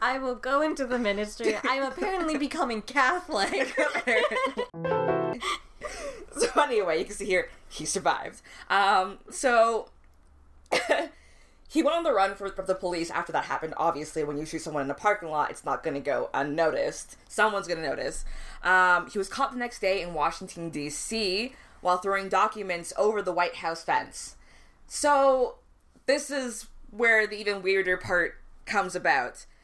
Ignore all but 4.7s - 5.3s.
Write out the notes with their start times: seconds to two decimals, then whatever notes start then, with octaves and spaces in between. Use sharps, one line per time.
4.74 E3
4.84 C5
4.91 A4 B4
4.97 C3
5.08 E4 F#4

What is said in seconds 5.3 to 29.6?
so anyway, you can see here he survived. Um, so he went on the run for, for the police after that happened. Obviously, when you shoot someone in a parking lot, it's not going to go unnoticed. Someone's going to notice. Um, he was caught the next day in Washington D.C. while throwing documents over the White House fence. So this is where the even weirder part comes about.